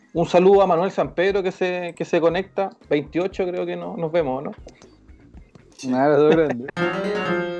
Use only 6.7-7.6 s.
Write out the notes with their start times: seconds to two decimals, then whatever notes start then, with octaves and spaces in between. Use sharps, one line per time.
6.77 F3
6.82 F#3
6.93 G3
7.04 G#3
7.15 F#3
7.25 F3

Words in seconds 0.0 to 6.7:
Un saludo a Manuel San Pedro que se, que se conecta. 28 creo que no, nos vemos, ¿no? Un abrazo grande,